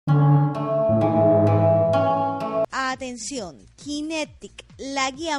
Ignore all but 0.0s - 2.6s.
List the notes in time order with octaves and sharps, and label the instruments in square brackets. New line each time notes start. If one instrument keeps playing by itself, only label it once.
[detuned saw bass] D3 [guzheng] C#4
[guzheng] A3
[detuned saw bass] A2
[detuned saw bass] G#2 [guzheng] E3
[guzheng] E3
C#4
A3